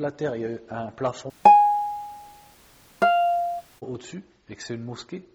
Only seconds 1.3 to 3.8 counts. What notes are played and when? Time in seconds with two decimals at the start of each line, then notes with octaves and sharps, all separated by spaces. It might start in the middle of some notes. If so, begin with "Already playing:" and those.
1.45 G#5
3.02 F5